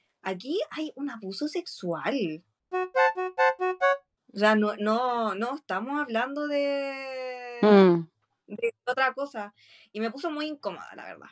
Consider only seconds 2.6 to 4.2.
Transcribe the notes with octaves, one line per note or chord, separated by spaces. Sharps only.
F#4
C5 F#5 A5
F#4
C5 F#5 A5
F#4
C#5 F#5